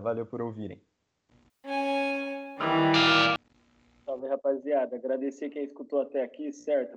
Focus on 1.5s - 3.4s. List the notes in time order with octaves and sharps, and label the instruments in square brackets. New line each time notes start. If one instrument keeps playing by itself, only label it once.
[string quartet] C#4 G#5
D#3 E3 G3
[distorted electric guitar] D5 F5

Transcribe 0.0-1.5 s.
Valeu por ouvirem.